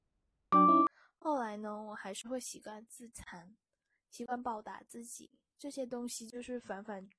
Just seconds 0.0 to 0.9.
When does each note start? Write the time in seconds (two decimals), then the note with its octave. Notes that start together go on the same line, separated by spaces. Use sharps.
0.52 F#3 D4 G5 D6
0.68 C#4 D#4 E4